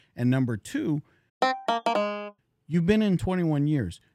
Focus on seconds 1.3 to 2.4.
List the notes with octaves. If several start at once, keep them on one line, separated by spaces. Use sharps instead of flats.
C4
A#3
A#3
G#3